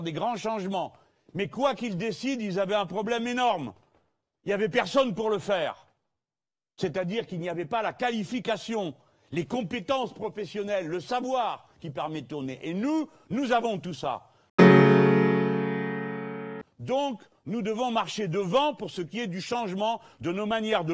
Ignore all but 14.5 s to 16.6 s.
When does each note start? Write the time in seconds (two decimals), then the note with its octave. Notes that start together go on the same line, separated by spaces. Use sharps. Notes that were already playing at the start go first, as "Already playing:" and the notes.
14.58 C#3 F#3 A3